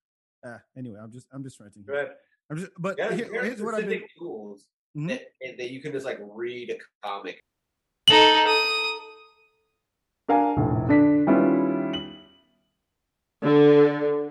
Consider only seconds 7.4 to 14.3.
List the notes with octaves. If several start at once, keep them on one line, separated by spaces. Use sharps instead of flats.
D#4 A4 F#7
D#6
D4 A#4 F5 G#5
F1 A#1 A2
D3 D4 D5 B6
D#3 G3 B3 C#4 E4 F4
F#7
D3